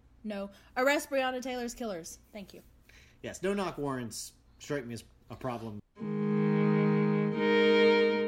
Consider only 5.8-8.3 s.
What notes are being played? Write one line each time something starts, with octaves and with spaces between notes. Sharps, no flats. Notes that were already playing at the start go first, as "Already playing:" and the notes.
D#3 G#3
G#3 D#4 A#4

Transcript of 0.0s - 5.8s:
no. Arrest Breonna Taylor's killers. Thank you. Yes, no knock warrants strike me as a problem.